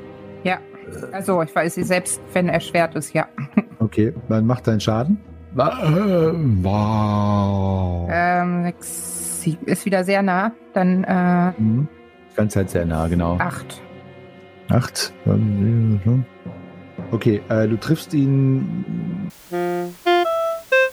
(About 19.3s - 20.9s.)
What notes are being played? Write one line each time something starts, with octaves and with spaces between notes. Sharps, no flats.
F3
F4
E5
C5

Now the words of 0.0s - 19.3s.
Also, ich weiß, selbst wenn er schwert ist, ja. okay. Dann mach deinen Schaden. Äh, wow. Ähm, sechs, sieben, ist wieder sehr nah. Dann äh, Mhm. Ganz halt sehr nah, genau. acht. Acht. Okay, äh, du triffst ihn